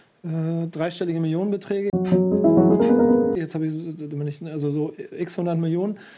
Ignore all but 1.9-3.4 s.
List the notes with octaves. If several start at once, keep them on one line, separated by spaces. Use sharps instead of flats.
F#3 F#4
F#3 F#4
G#3 G#4
E3 E4
F#3 F#4
G#3 G#4
A#3 A#4
B3 B4
A#3 A#4
B3 B4